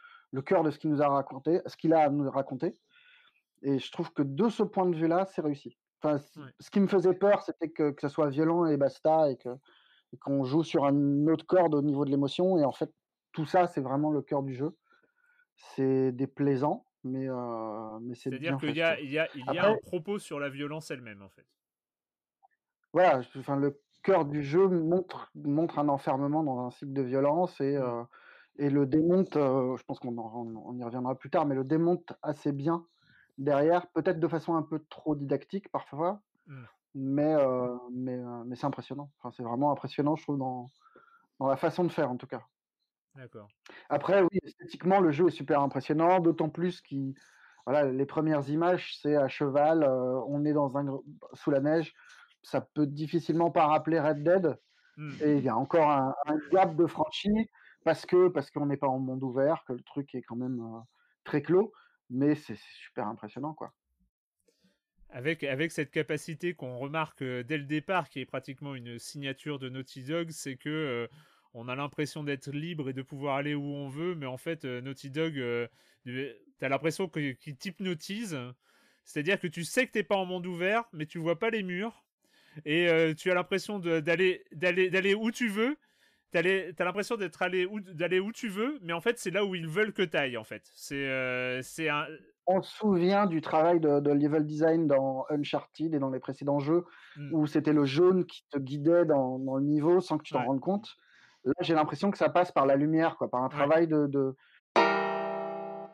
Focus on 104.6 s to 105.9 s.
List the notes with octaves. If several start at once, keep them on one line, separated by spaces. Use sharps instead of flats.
E3 G3 A#4